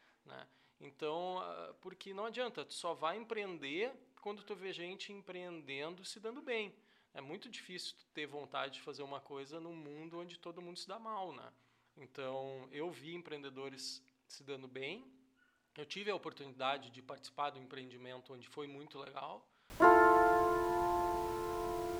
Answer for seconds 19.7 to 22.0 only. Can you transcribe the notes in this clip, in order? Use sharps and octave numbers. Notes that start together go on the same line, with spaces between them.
E4 F4 A4